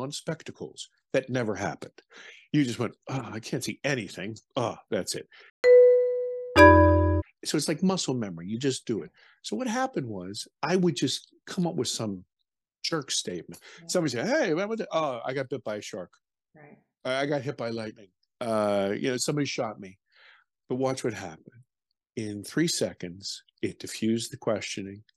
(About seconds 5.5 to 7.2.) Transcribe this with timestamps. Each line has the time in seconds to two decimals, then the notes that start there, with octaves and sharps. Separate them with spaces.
5.64 B4
6.56 F2 D#4 G4 D5 B5 G#6